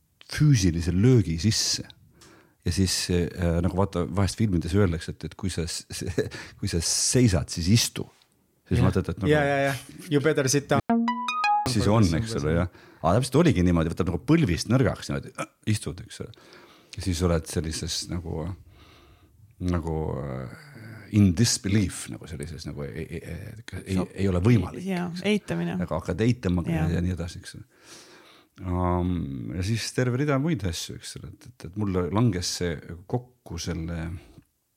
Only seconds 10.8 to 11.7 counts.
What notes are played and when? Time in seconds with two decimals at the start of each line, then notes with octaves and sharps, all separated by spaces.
10.90 A#3
11.08 B5
11.28 D#6
11.44 G#5